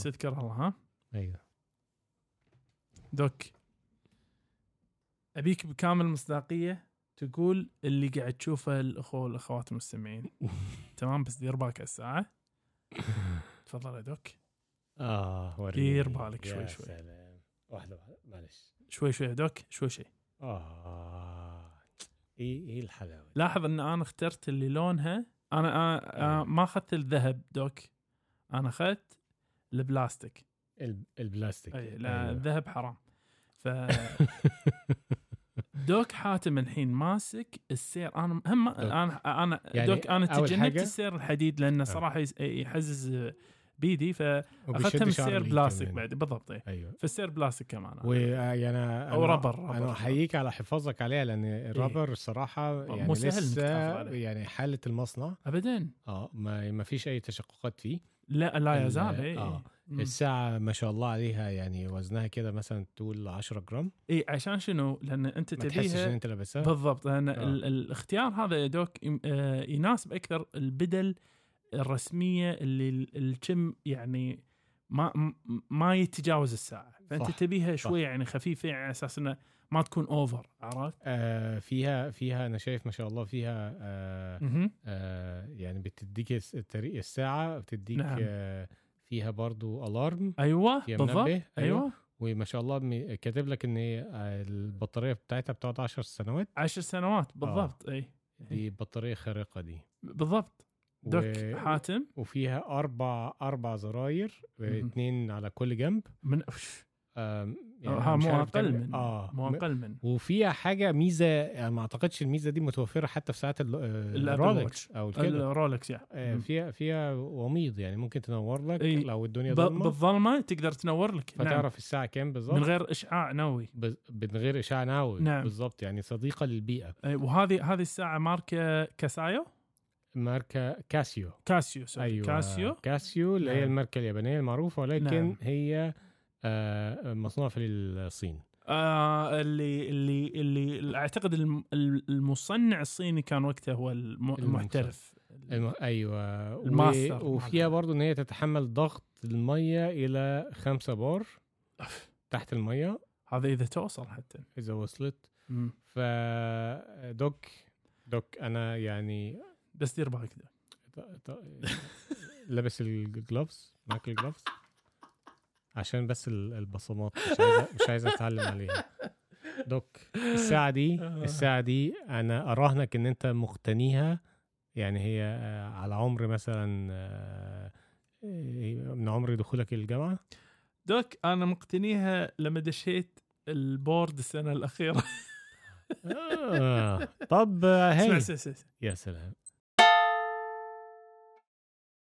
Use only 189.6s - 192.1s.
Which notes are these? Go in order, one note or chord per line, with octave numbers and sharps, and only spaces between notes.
A4 F5 D#6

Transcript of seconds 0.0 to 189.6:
تذكر الله ها؟ أيوه. doc. أبيك بكامل مصداقيه تقول اللي قاعد تشوفه الاخوه والأخوات المستمعين. تمام؟ بس دير بالك الساعة. تفضل يا doc. آه وريني. دير بالك شوي يا شوي. سلام. واحدة واحدة معلش. شوي شوي doc شوي شوي. آه إيه إيه الحلاوة دي؟ لاحظ إن أنا اخترت اللي لونها. أنا, أنا, أنا ما أخذت الذهب doc. أنا أخذت البلاستيك. ال- البلاستيك. اي لا أيوة. الذهب حرام. ف doc حاتم الحين ماسك السير. أنا هم doc. أنا أنا يعني doc أنا تجنبت السير الحديد لأنه صراحة يس- يحزز بيدي فاخذتها من السير بلاستيك بعد بالضبط إيه. أيوه فالسير بلاستيك كمان. ويعني أنا أو rubber- rubber. أنا أحييك على حفاظك عليها لأن ال rubber الصراحة يعني مو لسه. يعني حالة المصنع ابدا آه ما ما فيش أي تشققات فيه لا لا ال- يزال اي آه. مم. الساعة ما شاء الله عليها يعني وزنها كده مثلا تقول 10 جرام اي عشان شنو؟ لأن أنت ما تحسش إن تبيها أنت لابسها بالضبط لأن آه. ال- الاختيار هذا يا doc آه، يناسب أكثر البدل الرسمية اللي ال- الكم يعني ما ما يتجاوز الساعة. فأنت صح، تبيها صح. شوي يعني خفيفة يعني على أساس إنه ما تكون over عرفت؟ آه فيها فيها أنا شايف ما شاء الله فيها آه. آه يعني بتديك التاريخ الساعة بتديك نعم. آه فيها برضو ال alarm أيوه بالضبط. منبه، أيوة. أيوه. وما شاء الله كاتب لك إن آه، البطارية بتاعتها بتقعد 10 سنوات. عشر سنوات بالضبط. اي دي بطارية خارقة دي. بالضبط. doc حاتم وفيها أربع أربع زراير. اثنين على كل جنب من. آم، ها مش مو أقل من آه مو أقل من وفيها حاجة ميزة يعني ما أعتقدش الميزة دي متوفرة حتى في ساعات ال- آه، الرولكس أو الرولكس يعني آه،. فيها فيها وميض يعني ممكن تنور لك إي. لو الدنيا ضلمة بالظلمة تقدر تنور لك نعم. فتعرف الساعة كام بالظبط من غير إشعاع نووي من غير إشعاع نووي نعم. بالظبط يعني صديقة للبيئة أي، وهذه هذه الساعة ماركة كاسايو ماركة كاسيو كاسيو sorry أيوه كاسيو كاسيو اللي هي نعم. الماركة اليابانية المعروفة ولكن نعم. هي آه، مصنوعة في الصين آه اللي اللي اللي أعتقد الم- المصنع الصيني كان وقتها هو الم- المحترف الم... أيوه. الماستر وفيها. برضو إن هي تتحمل ضغط المية إلى خمسة بار تحت المية هذا إذا توصل حتى إذا وصلت. ف doc doc أنا يعني بس دير بالك لابس ال gloves معاك ال gloves عشان بس ال- البصمات مش عايز مش عايز أتعلم عليها. doc الساعة دي الساعة دي أنا أراهنك إن أنت مقتنيها. يعني هي آه، على عمر مثلا آه، آه، من عمر دخولك الجامعة دوك أنا مقتنيها لما دشيت البورد السنة الأخيرة. آه. طب آه، هي. اسمع. يا سلام.